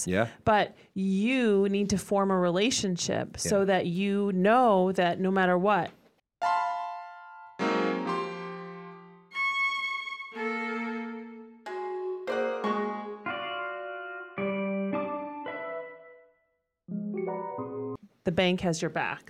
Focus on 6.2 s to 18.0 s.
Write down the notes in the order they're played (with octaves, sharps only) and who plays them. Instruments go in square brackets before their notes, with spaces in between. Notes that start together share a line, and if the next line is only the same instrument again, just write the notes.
[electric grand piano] F5 A5 B5 C6
F#3 G#3 A#3 C4 D#4
F3 G4 C6
[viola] C#6
A#3 A4
[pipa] G#3 [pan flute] F#4
[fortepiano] A#3 [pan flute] G#4 [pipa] C5 D5 F#5
[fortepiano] G#3 [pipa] F#4 C#6
[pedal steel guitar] F4 F#4 D5
G3 D5
D4 A5 D6
B4 E5
[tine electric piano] F3 G#3
F#4 G4 C#7
B4 D5 F#5 A#5 B5
A#2 C4 G#4 C6 D#6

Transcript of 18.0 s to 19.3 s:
the bank has your back.